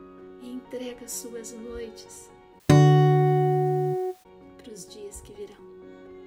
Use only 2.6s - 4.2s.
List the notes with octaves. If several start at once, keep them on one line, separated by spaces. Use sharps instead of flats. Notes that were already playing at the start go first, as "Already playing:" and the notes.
D3 F#4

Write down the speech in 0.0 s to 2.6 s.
e entrega suas noites